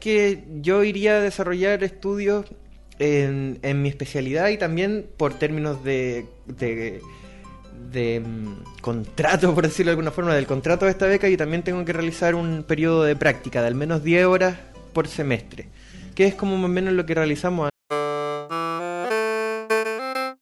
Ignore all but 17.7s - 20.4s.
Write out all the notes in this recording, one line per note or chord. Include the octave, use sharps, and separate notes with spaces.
D3
E3
F3
B3
A3
A3
A3
C4
C4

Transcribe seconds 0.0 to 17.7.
que yo iría a desarrollar estudios en, mi especialidad y también por términos de, de, mm, contrato, por decirlo de alguna forma, del contrato de esta beca y también tengo que realizar un periodo de práctica de al menos 10 horas por semestre que es como más o menos lo que realizamos